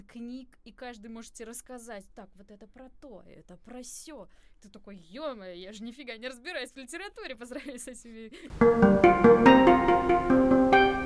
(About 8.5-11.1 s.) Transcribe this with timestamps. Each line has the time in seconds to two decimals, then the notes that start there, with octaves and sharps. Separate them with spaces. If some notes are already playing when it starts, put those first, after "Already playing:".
8.61 A#3
8.82 G3
9.04 F4
9.24 A#3
9.46 C4 A#5
9.67 F4
9.88 F4
10.09 F4
10.30 C4
10.51 C4
10.72 G4 G5